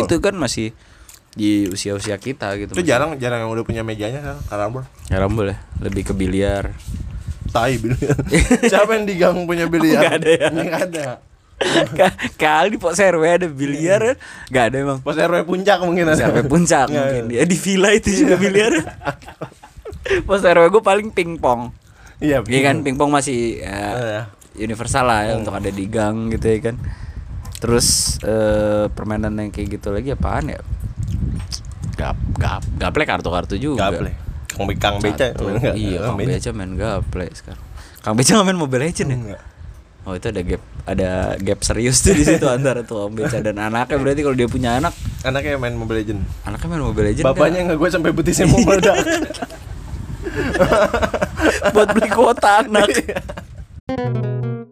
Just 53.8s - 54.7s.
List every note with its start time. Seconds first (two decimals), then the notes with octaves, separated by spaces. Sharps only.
53.89 C4
53.98 B3
54.04 B2 A#3
54.15 A3
54.23 G#3
54.43 A#3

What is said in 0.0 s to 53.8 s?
itu kan masih di usia-usia kita gitu Itu masih. jarang jarang yang udah punya mejanya kan karambol. karambol ya lebih ke biliar Tai biliar. Siapa yang di gang punya biliar? Nggak ada ya? Nggak ada. Ka- kali di pos RW ada biliar ya nggak ada emang Pos RW puncak mungkin ada. sampai puncak mungkin ya di villa itu juga biliar pos RW gue paling pingpong Iya, Iya kan pingpong masih ya, Iya. universal lah ya untuk ada di gang gitu ya kan. Terus eh, permainan yang kayak gitu lagi apaan ya? Gap gap gaple kartu-kartu juga. Gaple. Kang Kang Beca. Main? Iya, Kang Beca. Main gaple sekarang. Kang Beca main Mobile Legend ya? Enggak. Oh itu ada gap ada gap serius tuh di situ antara tuh Kang Beca dan anaknya berarti kalau dia punya anak Anaknya main Mobile Legend. anaknya main Mobile Legend Bapaknya nggak gue sampai betisnya mau meledak. buat beli kuota anak.